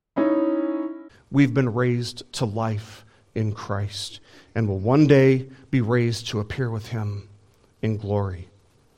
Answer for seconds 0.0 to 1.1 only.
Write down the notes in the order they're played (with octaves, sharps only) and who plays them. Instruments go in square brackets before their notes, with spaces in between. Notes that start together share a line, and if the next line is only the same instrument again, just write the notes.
[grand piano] C#4 D#4 E4